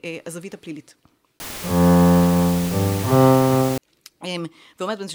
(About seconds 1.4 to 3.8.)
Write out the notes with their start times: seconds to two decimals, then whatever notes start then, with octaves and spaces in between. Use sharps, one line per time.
1.66 F2
2.70 G2
3.06 C3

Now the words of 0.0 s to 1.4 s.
הזווית הפלילית.